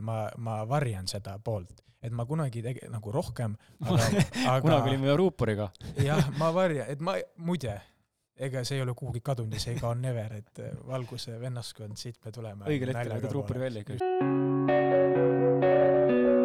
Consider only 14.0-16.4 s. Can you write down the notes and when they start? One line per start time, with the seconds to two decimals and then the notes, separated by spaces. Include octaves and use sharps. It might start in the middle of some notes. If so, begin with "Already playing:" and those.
Already playing: F#4
14.21 C#3
14.68 F#4 D5
14.92 C#5
15.15 C#3 B4
15.39 B4
15.62 F#4 C#5
15.72 D5
15.81 C#5
15.94 D5
16.09 B3
16.25 C#5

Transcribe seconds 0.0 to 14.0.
ma, ma varjan seda poolt, et ma kunagi tege-, nagu rohkem aga, aga... kunagi olime ju ruuporiga. jah, ma varjan, et ma, muide, ega see ei ole kuhugi kadunud ja see ei kao never, et valguse vennaskond, siit me tuleme. õigel hetkel võtad ruupori välja ikkagi.